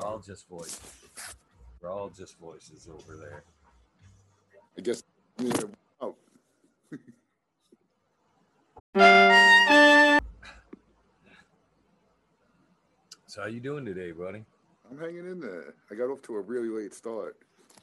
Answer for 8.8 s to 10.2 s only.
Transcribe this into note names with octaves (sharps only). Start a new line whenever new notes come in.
G3 F5
A#5
D4 A5